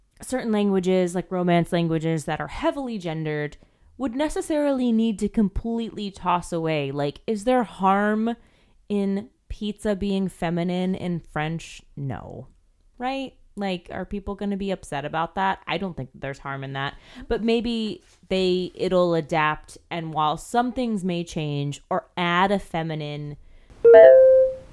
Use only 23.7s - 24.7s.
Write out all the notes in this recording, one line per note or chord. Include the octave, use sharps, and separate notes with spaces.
A#4
E5
C5